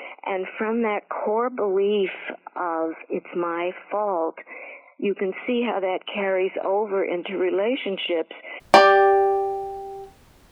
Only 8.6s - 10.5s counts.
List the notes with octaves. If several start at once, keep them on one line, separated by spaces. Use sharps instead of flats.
G4 D5